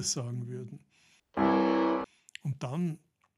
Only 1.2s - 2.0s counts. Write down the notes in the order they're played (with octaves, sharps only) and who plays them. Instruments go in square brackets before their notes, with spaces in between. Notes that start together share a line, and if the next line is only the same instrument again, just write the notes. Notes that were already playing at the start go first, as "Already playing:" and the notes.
[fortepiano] C2 [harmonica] E3 A#4 C#5 [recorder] E4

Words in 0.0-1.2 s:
sagen würden.